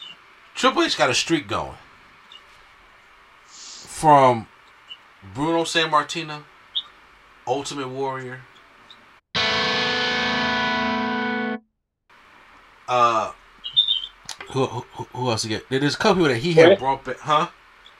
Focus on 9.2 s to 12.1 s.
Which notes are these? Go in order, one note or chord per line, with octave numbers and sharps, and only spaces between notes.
A3 B3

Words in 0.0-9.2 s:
Triple H got a streak going from Bruno Sammartino, Ultimate Warrior.